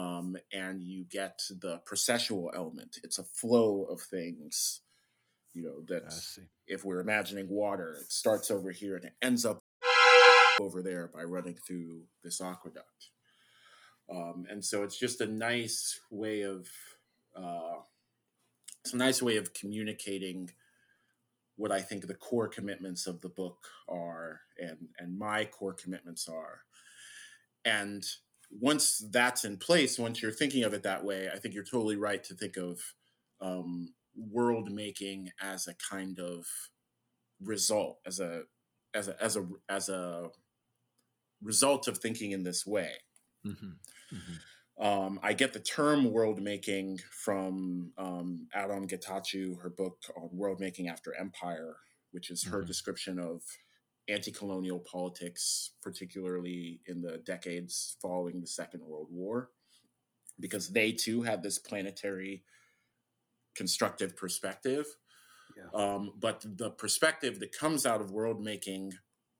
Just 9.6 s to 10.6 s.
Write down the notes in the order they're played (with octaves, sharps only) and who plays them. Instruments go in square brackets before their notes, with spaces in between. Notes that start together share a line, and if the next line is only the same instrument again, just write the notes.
[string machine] B4 G5 G#5 C6 E6 F6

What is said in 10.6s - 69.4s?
over there by running through this aqueduct um, and so it's just a nice way of uh, it's a nice way of communicating what I think the core commitments of the book are and and my core commitments are and once that's in place once you're thinking of it that way I think you're totally right to think of um, world making as a kind of result as a as a as a as a result of thinking in this way mm-hmm. Mm-hmm. Um, i get the term world making from um, Adom Getachew her book on world making after empire which is her mm-hmm. description of anti-colonial politics particularly in the decades following the second world war because they too had this planetary constructive perspective. Yeah. Um, but the perspective that comes out of world making